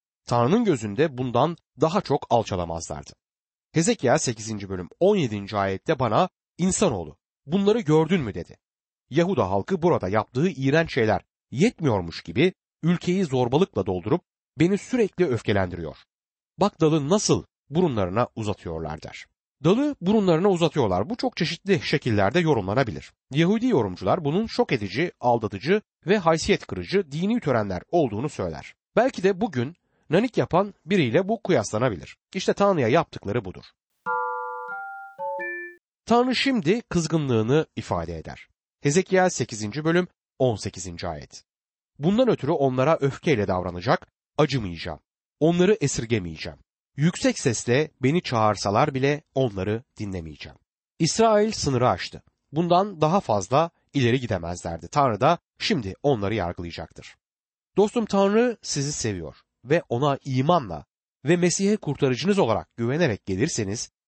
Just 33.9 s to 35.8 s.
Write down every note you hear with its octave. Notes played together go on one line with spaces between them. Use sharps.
B4 A5 B5 D6 F6
G5 F6
C#5 A5
F4 A6 D7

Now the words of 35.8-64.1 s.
Tanrı şimdi kızgınlığını ifade eder. Hezekiel 8. bölüm 18. ayet. Bundan ötürü onlara öfkeyle davranacak, acımayacağım. Onları esirgemeyeceğim. Yüksek sesle beni çağırsalar bile onları dinlemeyeceğim. İsrail sınırı aştı. Bundan daha fazla ileri gidemezlerdi. Tanrı da şimdi onları yargılayacaktır. Dostum Tanrı sizi seviyor ve ona imanla ve Mesih'e kurtarıcınız olarak güvenerek gelirseniz